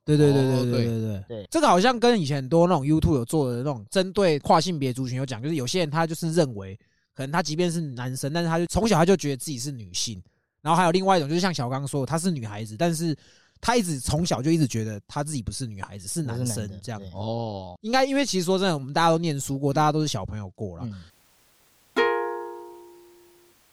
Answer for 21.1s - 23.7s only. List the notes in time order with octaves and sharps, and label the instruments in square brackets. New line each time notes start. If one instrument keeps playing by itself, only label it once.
[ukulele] F4 G#4 A#4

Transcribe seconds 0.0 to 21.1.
对对对对对对对这个好像跟以前很多那种 YouTube 有做的那种针对跨性别族群有讲，就是有些人他就是认为，可能他即便是男生，但是他就从小他就觉得自己是女性，然后还有另外一种就是像小刚说的，她是女孩子，但是他一直从小就一直觉得他自己不是女孩子，是男生这样。哦，应该因为其实说真的，我们大家都念书过，大家都是小朋友过了，嗯，